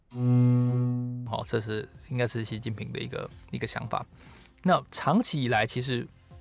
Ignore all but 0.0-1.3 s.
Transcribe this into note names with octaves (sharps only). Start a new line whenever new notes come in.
B2